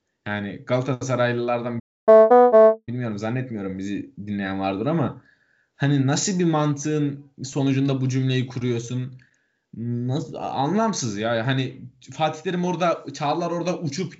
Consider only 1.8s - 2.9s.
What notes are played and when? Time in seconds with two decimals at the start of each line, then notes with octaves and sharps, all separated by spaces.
2.07 A3
2.30 B3
2.52 A3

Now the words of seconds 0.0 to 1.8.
Yani Galatasaraylılardan